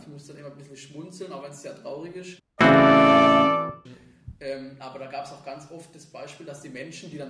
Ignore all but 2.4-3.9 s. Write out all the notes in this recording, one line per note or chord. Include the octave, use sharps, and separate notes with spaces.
A2 C#3 E3 C4 F#4 A4 D5 E5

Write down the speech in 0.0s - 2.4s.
Ich muss dann immer ein bisschen schmunzeln, auch wenn es sehr traurig ist.